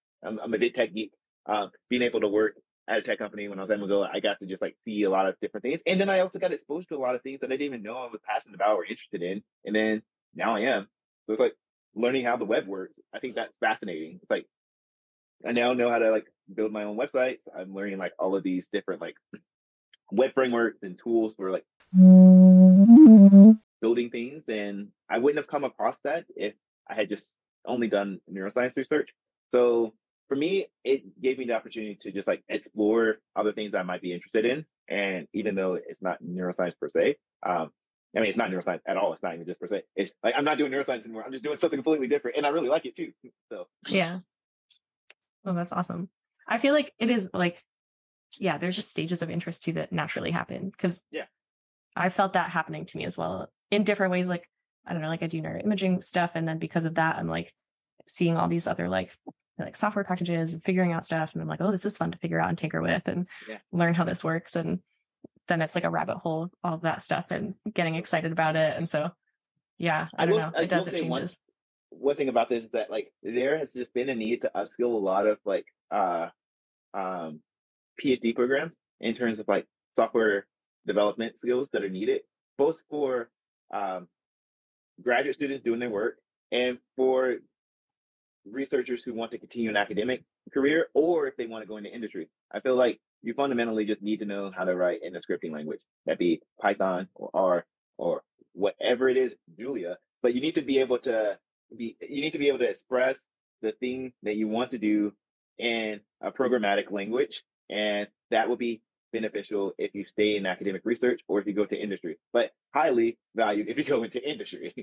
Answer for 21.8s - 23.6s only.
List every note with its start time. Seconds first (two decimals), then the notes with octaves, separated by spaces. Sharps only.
21.94 F#3
22.77 G3
22.87 A#3
22.97 D#4
23.06 A3
23.17 G3
23.31 G3
23.44 A3